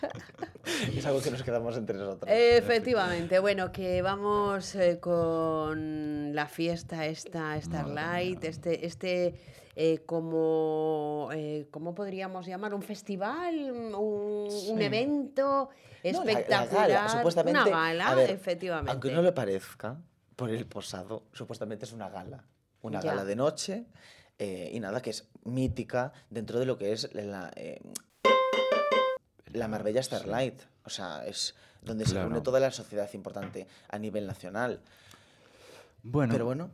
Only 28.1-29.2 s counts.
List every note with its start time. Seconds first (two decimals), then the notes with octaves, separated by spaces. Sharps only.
28.25 C5
28.53 C5
28.72 D5
28.91 C5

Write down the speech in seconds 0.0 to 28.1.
Es algo que nos quedamos entre nosotros. Efectivamente, bueno, que vamos eh, con la fiesta esta Starlight, este, este eh, como, eh, ¿cómo podríamos llamar? ¿Un festival? ¿Un, evento No, la- la espectacular? gala, supuestamente, Una gala, ver, efectivamente. Aunque no lo parezca, por el posado, supuestamente es una gala. Una Ya. gala de noche eh, y nada, que es mítica dentro de lo que es la, eh,